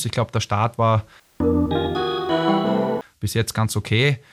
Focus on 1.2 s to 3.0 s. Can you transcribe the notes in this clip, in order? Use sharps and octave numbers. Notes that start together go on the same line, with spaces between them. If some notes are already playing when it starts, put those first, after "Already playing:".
F2 B3 D4 E4 A#4
D#3 F4 G4 G#5 A#6
F#4 D#6 G#6
E3 E4 E5 F#5 B5
G3 G5 C#6
C3 A3 B4